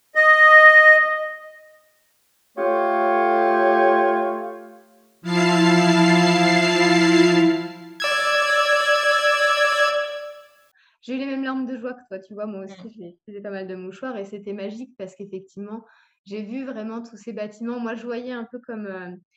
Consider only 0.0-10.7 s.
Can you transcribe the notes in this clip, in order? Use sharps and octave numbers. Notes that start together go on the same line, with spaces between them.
D#5
A3 F4 G4 C#5
F3 E4 F5 A5 C7
D5 E6 G#6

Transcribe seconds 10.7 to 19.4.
j'ai eu les mêmes larmes de joie que toi, tu vois. Moi aussi, j'ai fait pas mal de mouchoirs et c'était magique parce qu'effectivement, j'ai vu vraiment tous ces bâtiments. Moi, je voyais un peu comme euh,